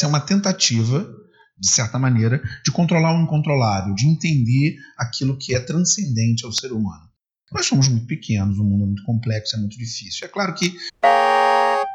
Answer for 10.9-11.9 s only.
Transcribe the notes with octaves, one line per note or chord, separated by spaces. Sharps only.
A#3 G#4 C#5 F5 G5 A#5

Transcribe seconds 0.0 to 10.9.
é uma tentativa de certa maneira, de controlar o incontrolável, de entender aquilo que é transcendente ao ser humano. Nós somos muito pequenos, o mundo é muito complexo, é muito difícil. É claro que